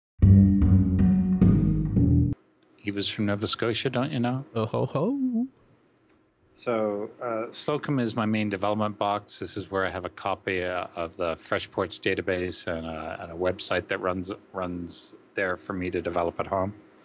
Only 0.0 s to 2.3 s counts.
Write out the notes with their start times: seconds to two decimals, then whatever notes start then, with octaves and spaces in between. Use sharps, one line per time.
0.22 G2
0.62 F#2
0.99 F#3
1.41 G#1
1.96 E1